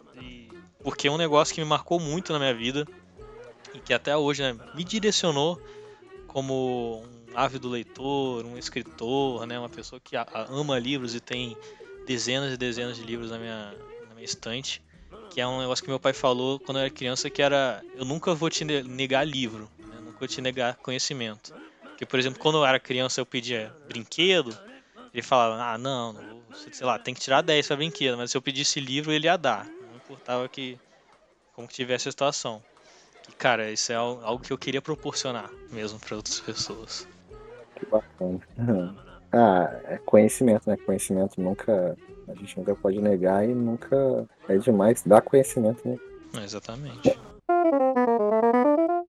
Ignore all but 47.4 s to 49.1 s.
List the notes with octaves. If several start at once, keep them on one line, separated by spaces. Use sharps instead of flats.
F4
E4
C#4
C4
B3
A#3
G#3
A3
A#3
B3
D4
E4
F4